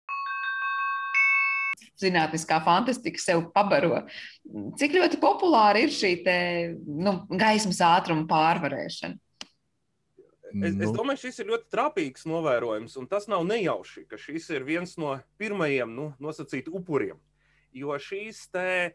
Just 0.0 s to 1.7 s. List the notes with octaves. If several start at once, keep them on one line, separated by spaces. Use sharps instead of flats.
C#6
G6
G6
C#6
C#6
C#6
C#6 C#7 E7
C#6
C#6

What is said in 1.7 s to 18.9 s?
zinātniskā fantastika sev pabaro. Cik ļoti populāra ir šī te, nu, gaismas ātruma pārvarēšana? Es, es nu. domāju, šis ir ļoti trāpīgs novērojums, un tas nav nejauši, ka šis ir viens no pirmajiem nu, nosacīt upuriem. Jo šīs te,